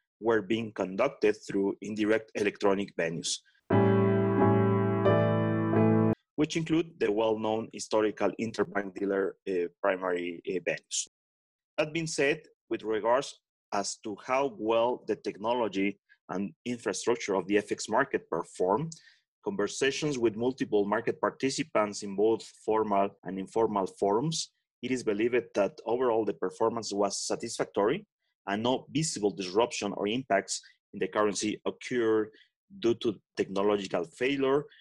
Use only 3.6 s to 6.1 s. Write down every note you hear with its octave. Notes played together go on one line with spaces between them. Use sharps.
A2 G3 C#4
A2 G3 C#4
A2 E3 A3 D5
A2 E3 A3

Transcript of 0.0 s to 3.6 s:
were being conducted through indirect electronic venues,